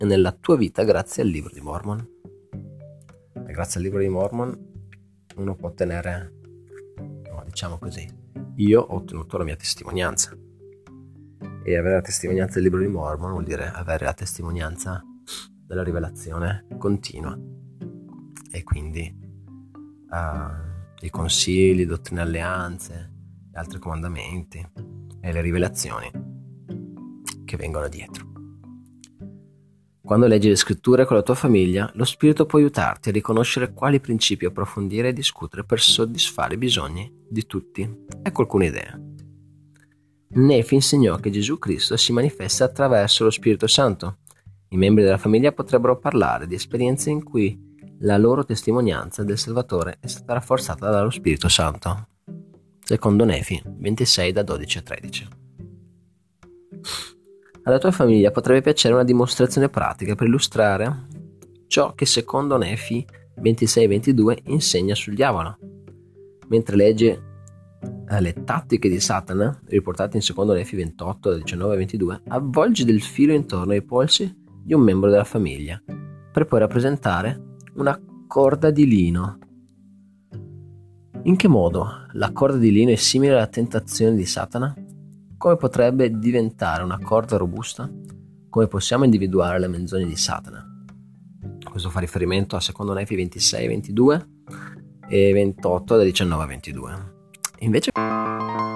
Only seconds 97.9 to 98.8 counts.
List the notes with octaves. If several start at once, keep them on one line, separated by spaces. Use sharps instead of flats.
A2 C6
A2 D#6
A2 D6
A2 C6
A#5
A2 C6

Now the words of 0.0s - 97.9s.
nella tua vita grazie al libro di Mormon? Grazie al libro di Mormon uno può ottenere, no, diciamo così, io ho ottenuto la mia testimonianza. E avere la testimonianza del libro di Mormon vuol dire avere la testimonianza della rivelazione continua e quindi uh, i consigli, dottrine e alleanze, gli altri comandamenti e le rivelazioni che vengono dietro. Quando leggi le scritture con la tua famiglia, lo Spirito può aiutarti a riconoscere quali principi approfondire e discutere per soddisfare i bisogni di tutti. Ecco alcune idee. Nefi insegnò che Gesù Cristo si manifesta attraverso lo Spirito Santo. I membri della famiglia potrebbero parlare di esperienze in cui la loro testimonianza del Salvatore è stata rafforzata dallo Spirito Santo. Secondo Nefi 26 da 12 a 13. Alla tua famiglia potrebbe piacere una dimostrazione pratica per illustrare ciò che secondo Nefi 26 22 insegna sul diavolo. Mentre legge eh, le tattiche di Satana, riportate in secondo Nefi 28 da 19 a 22, avvolgi del filo intorno ai polsi di un membro della famiglia, per poi rappresentare una corda di lino. In che modo la corda di lino è simile alla tentazione di Satana? Come potrebbe diventare una corda robusta? Come possiamo individuare le menzogne di Satana? Questo fa riferimento a secondo Nefi 26, 22 e 28 da 19 a 22. Invece